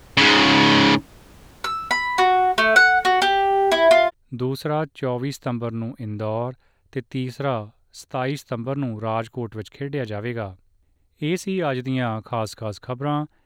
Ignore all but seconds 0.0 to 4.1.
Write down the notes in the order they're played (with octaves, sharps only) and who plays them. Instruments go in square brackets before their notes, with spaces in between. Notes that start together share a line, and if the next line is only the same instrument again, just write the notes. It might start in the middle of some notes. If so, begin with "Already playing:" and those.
[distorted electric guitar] G#2 C#3
[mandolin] E6
B5
F#4
A3
F#5
F#4
G4
E4
F4